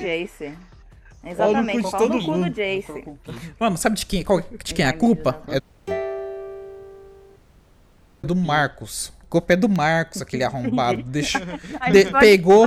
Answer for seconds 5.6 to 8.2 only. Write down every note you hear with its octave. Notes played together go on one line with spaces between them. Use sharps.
G4 A4 D5 E5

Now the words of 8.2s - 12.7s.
do Marcos. A culpa é do Marcos, aquele arrombado. Deixa, A de- pegou,